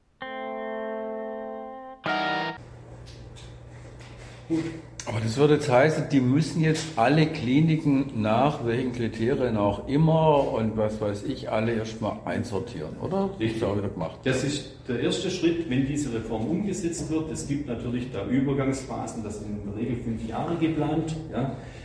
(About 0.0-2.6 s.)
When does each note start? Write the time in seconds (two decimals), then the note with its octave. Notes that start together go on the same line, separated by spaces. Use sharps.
0.22 A3 C4
2.06 E3 G3 D#4 A#4 F#5 F6